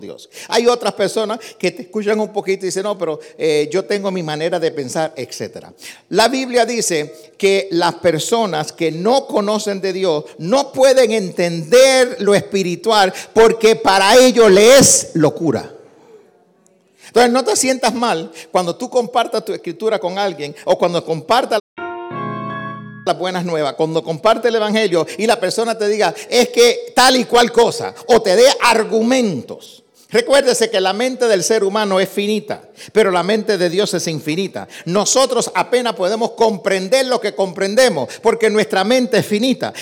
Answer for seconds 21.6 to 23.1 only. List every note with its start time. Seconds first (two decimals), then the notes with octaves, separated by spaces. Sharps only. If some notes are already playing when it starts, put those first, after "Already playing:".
21.78 F4 A#4 F6
22.11 B2 D#3 G#3 C#4 E4 C5 C#6
22.50 G#6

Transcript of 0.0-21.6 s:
Dios. Hay otras personas que te escuchan un poquito y dicen, no, pero eh, yo tengo mi manera de pensar, etc. La Biblia dice que las personas que no conocen de Dios no pueden entender lo espiritual porque para ellos le es locura. Entonces no te sientas mal cuando tú compartas tu escritura con alguien o cuando compartas